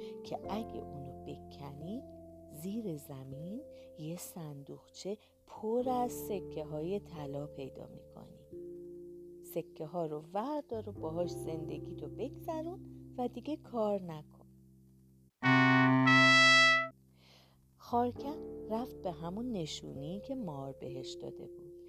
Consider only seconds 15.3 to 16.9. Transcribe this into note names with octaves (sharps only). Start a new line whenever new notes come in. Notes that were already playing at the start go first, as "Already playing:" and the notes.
C3 F#4
E5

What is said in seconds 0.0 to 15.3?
که اگه اونو بکنی زیر زمین یه صندوقچه پر از سکه های طلا پیدا می‌کنی. سکه ها رو وردار و باهاش زندگی تو بگذرون و دیگه کار نکن.